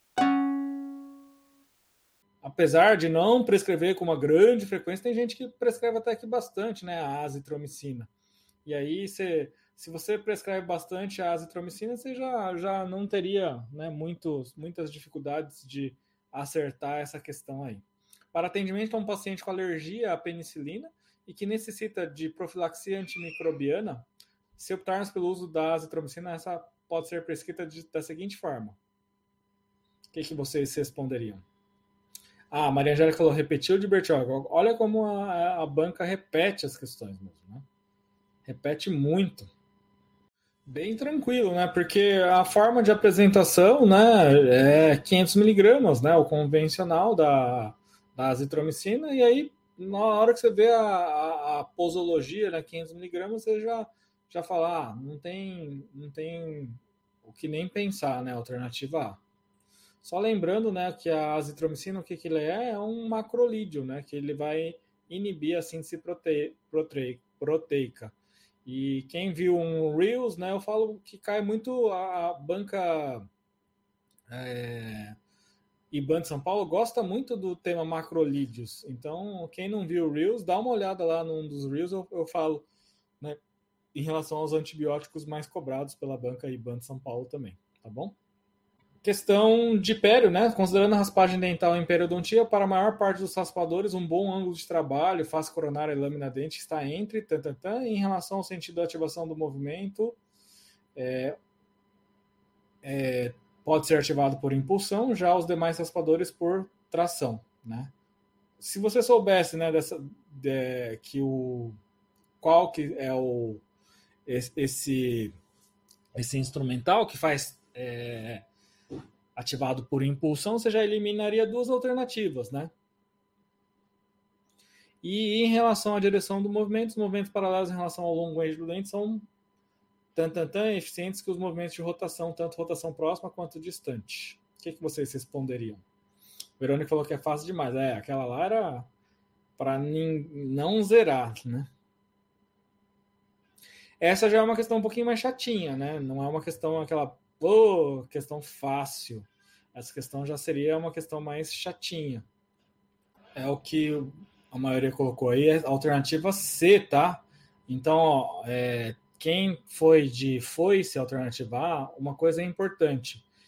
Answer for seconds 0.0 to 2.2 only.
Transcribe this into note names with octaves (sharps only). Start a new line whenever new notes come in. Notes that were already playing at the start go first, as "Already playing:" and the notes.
C#4 F#5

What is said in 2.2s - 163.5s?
apesar de não prescrever com uma grande frequência, tem gente que prescreve até aqui bastante né, a azitromicina. E aí, você, se você prescreve bastante a azitromicina, você já, já não teria né, muitos, muitas dificuldades de acertar essa questão aí. Para atendimento a um paciente com alergia à penicilina e que necessita de profilaxia antimicrobiana, se optarmos pelo uso da azitromicina, essa pode ser prescrita de, da seguinte forma. O que, que vocês responderiam? Ah, Maria Angélica falou, repetiu de Bertioga. Olha como a, a, banca repete as questões mesmo, né? Repete muito. Bem tranquilo, né? Porque a forma de apresentação, né, é 500 miligramas, né? O convencional da, da azitromicina. E aí, na hora que você vê a, a, a posologia, né, 500 miligramas, você já já falar, ah, não tem, não tem o que nem pensar, né? Alternativa A. Só lembrando, né, que a azitromicina, o que, que ele é? É um macrolídeo, né? Que ele vai inibir a síntese prote, prote, proteica. E quem viu um Reels, né, eu falo que cai muito a, a banca é, IBAN de São Paulo gosta muito do tema macrolídeos. Então, quem não viu o Reels, dá uma olhada lá num dos Reels, eu, eu falo, né, em relação aos antibióticos mais cobrados pela banca IBAN de São Paulo também, tá bom? Questão de pério, né? Considerando a raspagem dental em periodontia, para a maior parte dos raspadores, um bom ângulo de trabalho, face coronária e lâmina dente está entre tan, tan, tan, em relação ao sentido da ativação do movimento. É, é, pode ser ativado por impulsão, já os demais raspadores por tração, né? Se você soubesse, né, dessa, de, que o qual que é o esse, esse instrumental que faz é, ativado por impulsão, você já eliminaria duas alternativas, né? E em relação à direção do movimento, os movimentos paralelos em relação ao longo eixo do dente são tan, tan, tan eficientes que os movimentos de rotação, tanto rotação próxima quanto distante. O que, que vocês responderiam? Verônica falou que é fácil demais. É, aquela lá era para não zerar, né? Essa já é uma questão um pouquinho mais chatinha, né? Não é uma questão aquela oh, questão fácil. Essa questão já seria uma questão mais chatinha. É o que a maioria colocou aí, é alternativa C, tá? Então, ó, é, quem foi de foi-se alternativa A, uma coisa é importante.